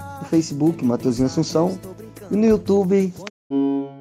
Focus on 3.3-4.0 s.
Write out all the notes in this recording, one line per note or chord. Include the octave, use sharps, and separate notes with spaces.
C#3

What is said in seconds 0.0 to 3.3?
no Facebook, Mateuzinho Assunção, e no YouTube,